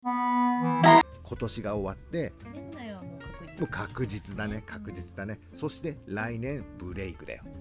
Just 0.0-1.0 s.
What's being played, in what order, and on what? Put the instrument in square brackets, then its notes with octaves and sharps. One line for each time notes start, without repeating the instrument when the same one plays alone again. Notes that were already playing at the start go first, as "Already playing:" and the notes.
[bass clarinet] B3
E3
[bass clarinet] B3 [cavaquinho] E4 A#5 C6